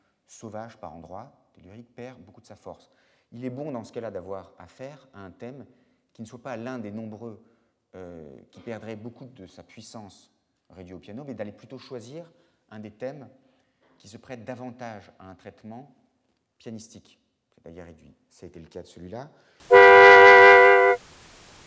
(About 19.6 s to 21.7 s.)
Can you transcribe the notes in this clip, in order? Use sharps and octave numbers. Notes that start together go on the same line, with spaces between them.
G4 B4 F5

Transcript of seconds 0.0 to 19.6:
sauvage par endroits, tellurique perd beaucoup de sa force. Il est bon dans ce cas-là d'avoir affaire à un thème qui ne soit pas l'un des nombreux euh, qui perdrait beaucoup de sa puissance réduit au piano, mais d'aller plutôt choisir un des thèmes qui se prête davantage à un traitement pianistique, c'est-à-dire réduit. Ça a été le cas de celui-là,